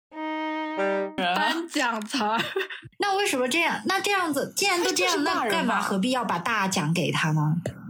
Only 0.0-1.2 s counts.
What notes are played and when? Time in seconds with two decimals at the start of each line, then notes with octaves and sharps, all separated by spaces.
0.15 D#4
0.77 G3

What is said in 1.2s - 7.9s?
颁奖词儿。那为什么这样？那这样子，既然都这样，那干嘛何必要把大奖给他呢？